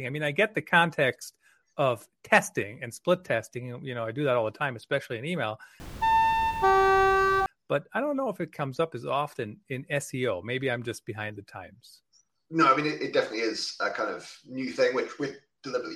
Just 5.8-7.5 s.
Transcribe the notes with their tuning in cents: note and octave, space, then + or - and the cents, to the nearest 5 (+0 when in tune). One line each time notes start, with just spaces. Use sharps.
A5 +35
G4 -25